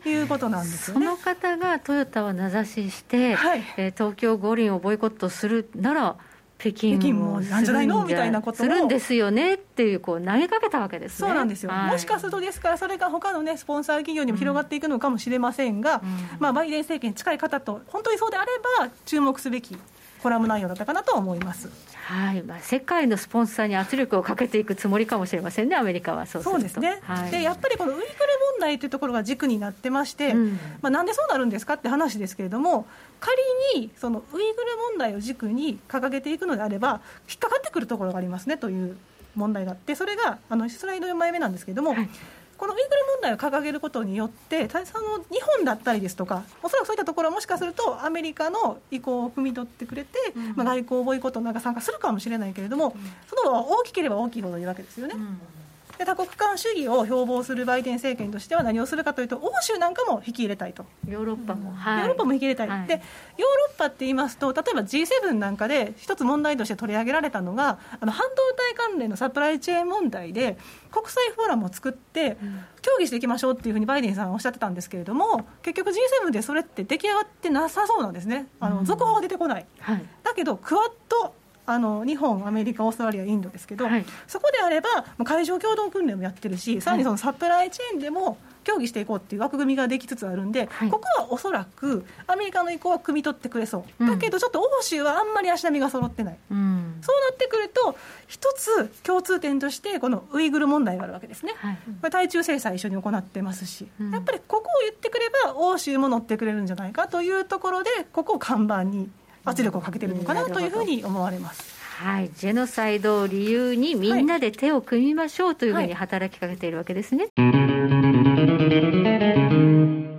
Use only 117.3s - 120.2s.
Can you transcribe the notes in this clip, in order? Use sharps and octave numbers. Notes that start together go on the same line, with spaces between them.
B2
C#3
C#3
C#3
C#3
B2
C#3
D#3
E3
D#3
D#3
E3
F#3
A3
G#3
C#3
D#3